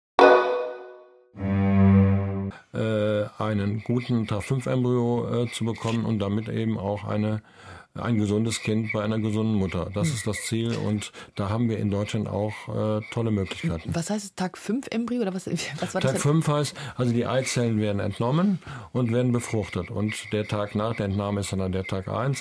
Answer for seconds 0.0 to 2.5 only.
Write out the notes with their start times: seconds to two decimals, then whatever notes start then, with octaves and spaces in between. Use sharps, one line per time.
0.19 F#4 B4 D#5
1.38 G2